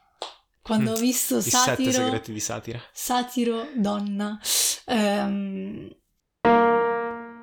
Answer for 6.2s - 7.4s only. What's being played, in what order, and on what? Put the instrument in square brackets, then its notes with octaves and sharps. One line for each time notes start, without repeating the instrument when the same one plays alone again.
[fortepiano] A#3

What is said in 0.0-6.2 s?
quando ho visto Mm. I sette Satiro, segreti di satira. Satiro donna, ehm,